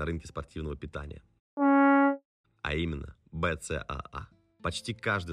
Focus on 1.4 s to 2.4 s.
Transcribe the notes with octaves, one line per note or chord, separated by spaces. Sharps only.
C#4